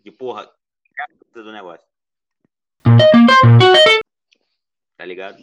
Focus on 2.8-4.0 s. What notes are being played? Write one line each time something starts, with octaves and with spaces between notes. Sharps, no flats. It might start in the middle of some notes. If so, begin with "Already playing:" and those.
A#2
D#5
A#3
C5
A#2
F#4
D#5
A4